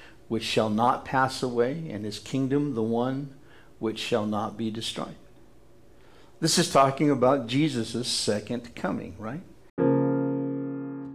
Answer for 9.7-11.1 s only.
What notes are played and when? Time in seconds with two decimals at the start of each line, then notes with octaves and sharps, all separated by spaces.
9.78 C#3 F3 A#3